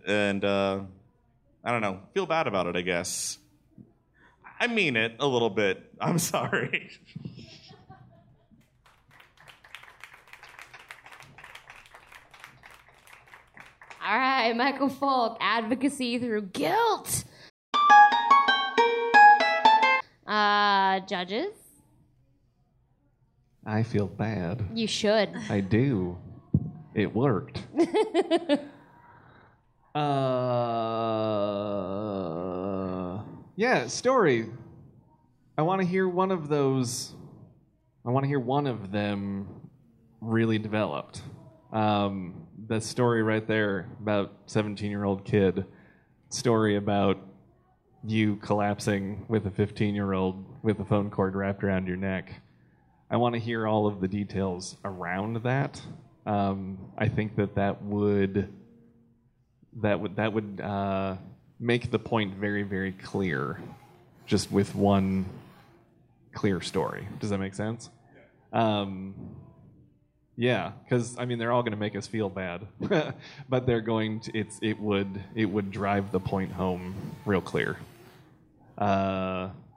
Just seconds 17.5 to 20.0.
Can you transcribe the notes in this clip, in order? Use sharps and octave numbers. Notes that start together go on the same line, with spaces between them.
D6
G#5
A#5
C#6
G5
A#4
G#5
E5
A5
C5